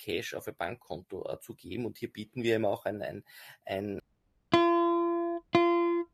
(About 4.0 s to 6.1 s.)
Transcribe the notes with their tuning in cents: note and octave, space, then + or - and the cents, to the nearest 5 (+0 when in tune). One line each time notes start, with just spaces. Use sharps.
F4 -40
F4 -30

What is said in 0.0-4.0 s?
Cash auf ein Bankkonto äh, zu geben. Und hier bieten wir eben auch ein, ein, ein,